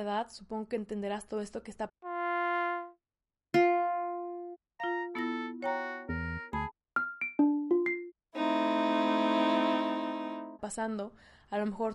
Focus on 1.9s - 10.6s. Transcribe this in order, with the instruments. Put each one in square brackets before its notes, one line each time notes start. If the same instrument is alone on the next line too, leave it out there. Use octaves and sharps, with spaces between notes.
[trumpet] F4
[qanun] F4
[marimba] F4 F5 [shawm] A#5
[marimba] B3 E4 A#6 [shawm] A4
[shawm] F#4 [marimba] C#5 G5 A#5
[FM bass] E2 [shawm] A#4
[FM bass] D2 [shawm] G#4 [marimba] A5 B5
[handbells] F6
D7
D4
F4
C7
[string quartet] A3 C4 D#4 E4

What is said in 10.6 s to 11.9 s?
pasando. A lo mejor